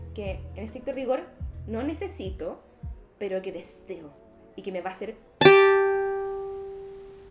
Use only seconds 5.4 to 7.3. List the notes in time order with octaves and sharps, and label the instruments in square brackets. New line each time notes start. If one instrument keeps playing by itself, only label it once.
[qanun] G4 A5